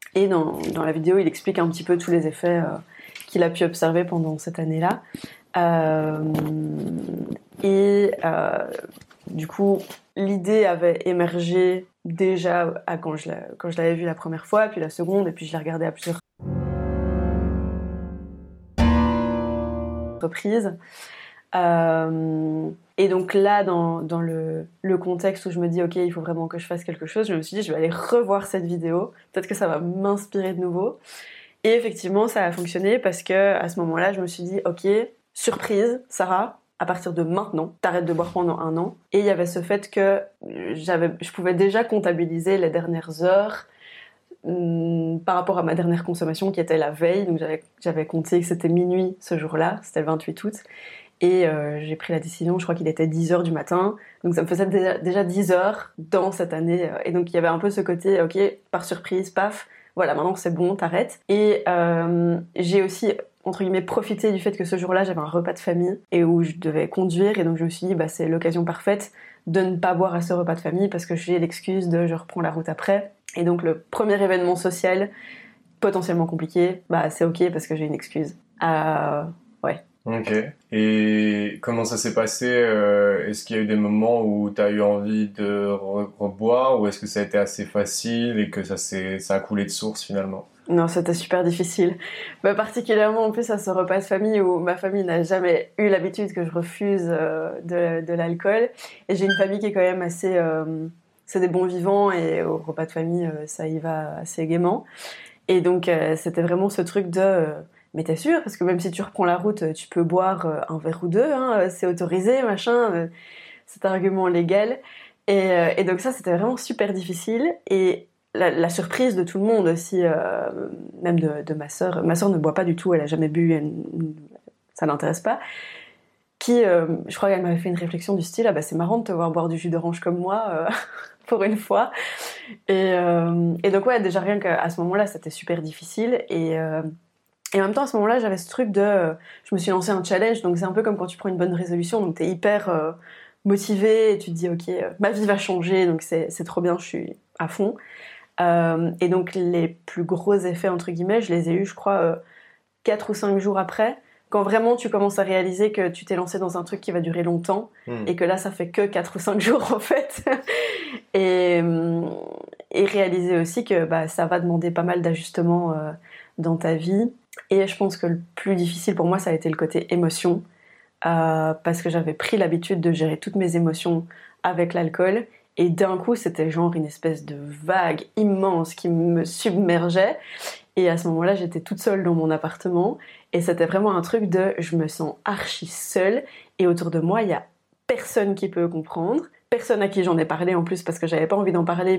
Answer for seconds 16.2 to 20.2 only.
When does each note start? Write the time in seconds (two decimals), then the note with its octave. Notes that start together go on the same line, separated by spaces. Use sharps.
16.42 F#1 C#2 F3 F#3
18.78 D#2 A#2 D4 E4 B4